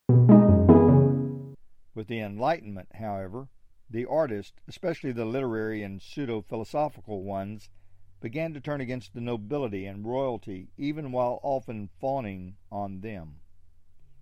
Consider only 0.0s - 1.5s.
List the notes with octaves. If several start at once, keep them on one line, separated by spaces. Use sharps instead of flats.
B2
G#3 D#4
F#2
E3 B3 E4 G#4
C#3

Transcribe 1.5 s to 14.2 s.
With the Enlightenment, however, the artists, especially the literary and pseudo philosophical ones, began to turn against the nobility and royalty, even while often fawning on them.